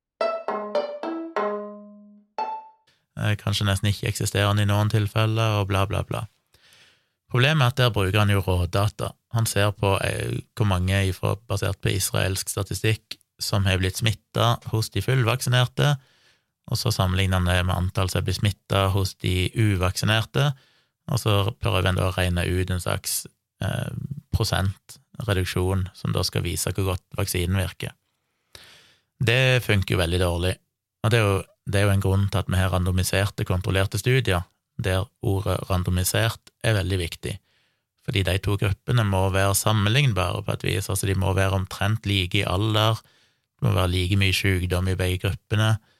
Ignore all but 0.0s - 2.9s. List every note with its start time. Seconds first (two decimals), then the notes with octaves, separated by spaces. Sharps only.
0.21 E5
0.48 G#3
0.75 D5
1.03 E4
1.36 G#3
2.38 A5